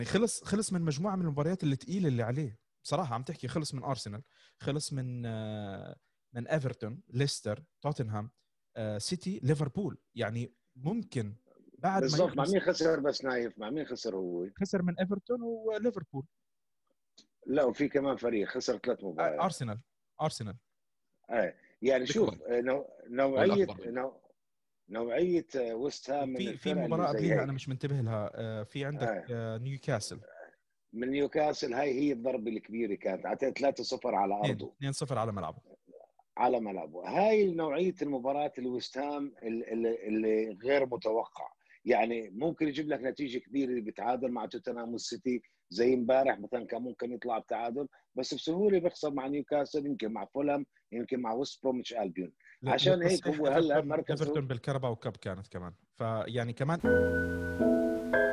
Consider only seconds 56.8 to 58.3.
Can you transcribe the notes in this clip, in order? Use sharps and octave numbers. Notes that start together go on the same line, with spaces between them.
F2 B4 F#6
B3 E4 A4 E5
G#4 C5 E5 G6 G#6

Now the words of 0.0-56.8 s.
خلص خلص من مجموعة من المباريات اللي ثقيله اللي عليه. بصراحة عم تحكي خلص من أرسنال خلص من من ايفرتون ليستر توتنهام آه، سيتي ليفربول يعني ممكن بعد بالضبط مع مين خسر بس نايف؟ مع مين خسر هو؟ خسر من ايفرتون وليفربول لا وفي كمان فريق خسر ثلاث مباريات. ارسنال ارسنال إيه يعني شوف نوع... نوعيه نوع... نوعية ويست هام في في مباراة قبليها أنا مش منتبه لها. آه، في عندك آه. نيوكاسل من نيوكاسل هاي هي الضربة الكبيرة كانت. اعطيت 3-0 على أرضه. 2-0 على ملعبه. على ملعبه هاي نوعية المباراة اللي ويست هام اللي, اللي غير متوقع. يعني ممكن يجيب لك نتيجة كبيرة بتعادل مع توتنهام والسيتي زي امبارح مثلا كان ممكن يطلع بتعادل بس بسهولة بيخسر مع نيوكاسل يمكن مع فولهام يمكن مع ويست بروميتش ألبيون. عشان هيك هو هلأ مركزه إيفرتون بال Carabao Cup كانت كمان. فيعني كمان